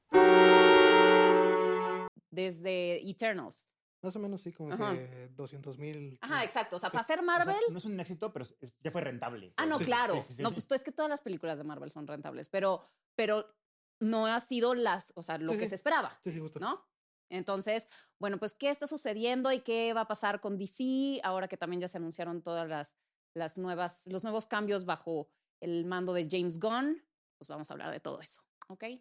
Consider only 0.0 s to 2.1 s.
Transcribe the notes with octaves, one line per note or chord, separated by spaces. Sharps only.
F#3 D#4 F#4 G4 A4 A#4 C#5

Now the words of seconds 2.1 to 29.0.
desde Eternals. Más o menos sí, como Ajá. que 200 mil. Ajá, exacto. O sea, para ser O sea, Marvel, no es un éxito, pero ya fue rentable. Ah, no, Sí, claro. sí. No, pues es que todas las películas de Marvel son rentables, pero, pero no ha sido las, o sea, lo que se esperaba, Sí, sí, justo. ¿no? Entonces, bueno, pues, ¿qué está sucediendo y qué va a pasar con DC ahora que también ya se anunciaron todas las, las nuevas, los nuevos cambios bajo el mando de James Gunn? Pues vamos a hablar de todo eso, ¿ok?